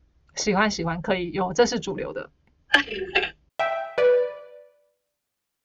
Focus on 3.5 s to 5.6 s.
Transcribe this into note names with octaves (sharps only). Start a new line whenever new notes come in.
E5 G5
B4 D5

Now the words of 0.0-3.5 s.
喜欢喜欢可以有，这是主流的。